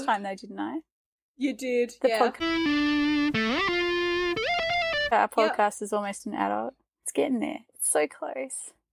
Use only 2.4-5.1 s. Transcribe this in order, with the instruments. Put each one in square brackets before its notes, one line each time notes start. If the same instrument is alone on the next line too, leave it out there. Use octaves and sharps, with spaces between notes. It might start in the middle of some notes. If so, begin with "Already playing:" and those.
Already playing: [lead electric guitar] E4
D4
A3
G4
F4
A4
F5
E5
F5
E5
D5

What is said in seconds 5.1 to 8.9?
our Yep. podcast is almost an adult. It's getting there. It's so close.